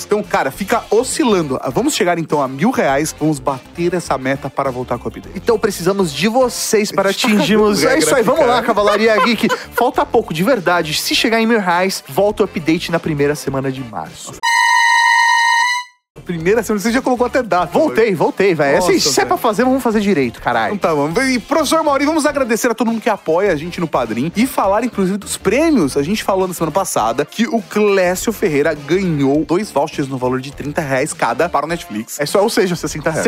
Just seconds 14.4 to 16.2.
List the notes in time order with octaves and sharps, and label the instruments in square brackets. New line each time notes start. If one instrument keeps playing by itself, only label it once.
[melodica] A#5 [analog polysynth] B5 B6 C7